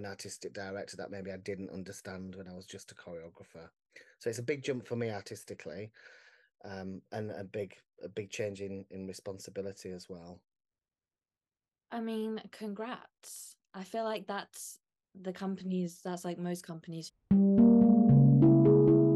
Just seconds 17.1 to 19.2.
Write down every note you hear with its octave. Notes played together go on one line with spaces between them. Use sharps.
G3
A#3
G#3
C#3
E4
G#4
E4